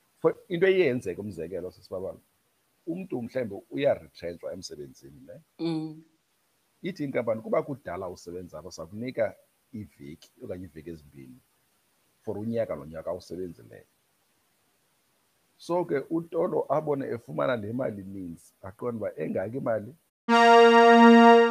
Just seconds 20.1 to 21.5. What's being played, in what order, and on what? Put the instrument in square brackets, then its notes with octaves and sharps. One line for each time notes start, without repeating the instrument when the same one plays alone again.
[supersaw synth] A#3 A#5